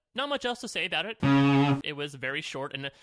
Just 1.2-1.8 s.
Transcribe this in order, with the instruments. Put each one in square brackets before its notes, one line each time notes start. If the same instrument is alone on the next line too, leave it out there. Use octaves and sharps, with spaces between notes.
[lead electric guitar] C#3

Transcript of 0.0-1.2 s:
not much else to say about it.